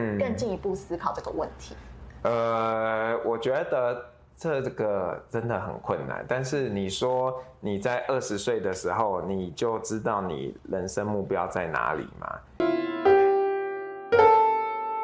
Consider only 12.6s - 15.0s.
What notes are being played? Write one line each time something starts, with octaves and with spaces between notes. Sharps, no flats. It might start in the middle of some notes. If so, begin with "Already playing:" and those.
Already playing: E4 F4
G4
A#4
A4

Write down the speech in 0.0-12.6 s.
更进一步思考这个问题？呃，我觉得这个真的很困难，但是你说你在二十岁的时候，你就知道你人生目标在哪里吗？